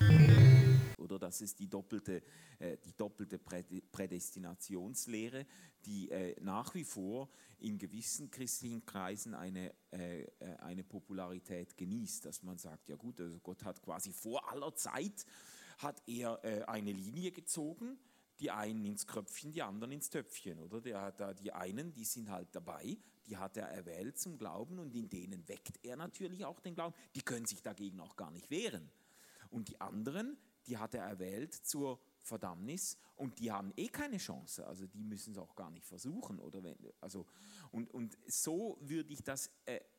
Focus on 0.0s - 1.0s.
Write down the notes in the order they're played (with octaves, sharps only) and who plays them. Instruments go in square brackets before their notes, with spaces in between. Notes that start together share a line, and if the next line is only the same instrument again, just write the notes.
[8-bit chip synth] G#2
D#3
D3
A2
C3